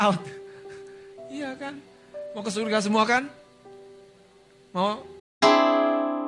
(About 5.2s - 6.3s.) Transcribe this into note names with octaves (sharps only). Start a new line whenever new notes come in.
C4 D4 E4 G#4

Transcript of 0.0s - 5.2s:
out. Iya kan? Mau ke surga semua kan? Mau